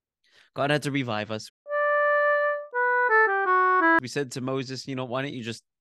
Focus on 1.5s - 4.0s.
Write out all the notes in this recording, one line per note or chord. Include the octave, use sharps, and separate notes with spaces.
D5
B4
A4
G4
F#4
E4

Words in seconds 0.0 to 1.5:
God had to revive us.